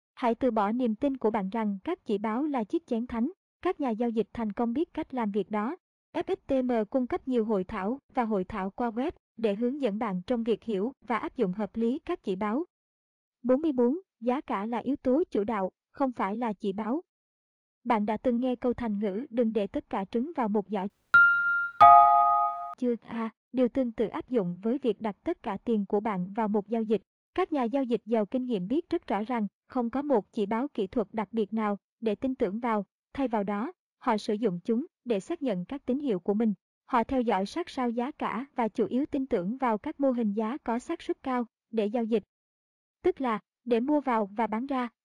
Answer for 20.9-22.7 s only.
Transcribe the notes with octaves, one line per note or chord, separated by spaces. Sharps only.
F6
F5 G#5 D#6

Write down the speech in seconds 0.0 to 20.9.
Hãy từ bỏ niềm tin của bạn rằng các chỉ báo là chiếc chén thánh. Các nhà giao dịch thành công biết cách làm việc đó. FXTM cung cấp nhiều hội thảo và hội thảo qua web để hướng dẫn bạn trong việc hiểu và áp dụng hợp lý các chỉ báo. 44. Giá cả là yếu tố chủ đạo, không phải là chỉ báo. Bạn đã từng nghe câu thành ngữ đừng để tất cả trứng vào một giỏ